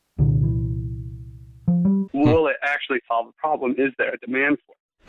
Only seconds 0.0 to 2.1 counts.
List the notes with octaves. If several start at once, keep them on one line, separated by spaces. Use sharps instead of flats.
C2 A#2 D3
E3
F3
G3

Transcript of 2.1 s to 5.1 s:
Hmm. Will it actually solve a problem? Is there a demand for it?